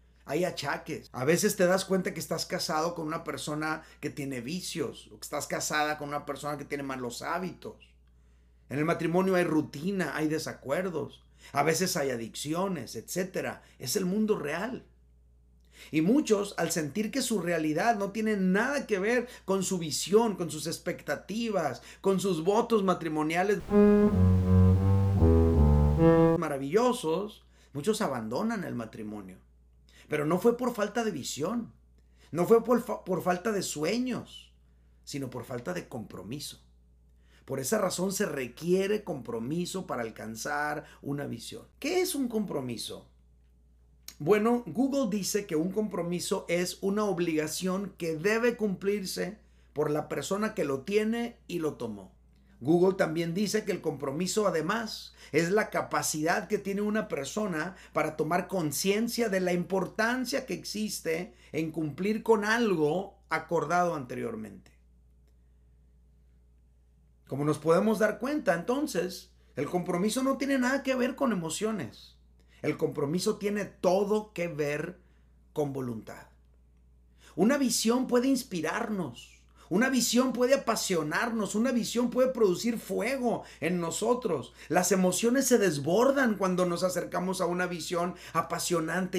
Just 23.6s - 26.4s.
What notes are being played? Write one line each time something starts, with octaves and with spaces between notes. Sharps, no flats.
G#3
F#2
F#2
G2
E2
D2
E3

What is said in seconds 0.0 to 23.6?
hay achaques. A veces te das cuenta que estás casado con una persona que tiene vicios o que estás casada con una persona que tiene malos hábitos. En el matrimonio hay rutina, hay desacuerdos, a veces hay adicciones, etc. Es el mundo real. Y muchos, al sentir que su realidad no tiene nada que ver con su visión, con sus expectativas, con sus votos matrimoniales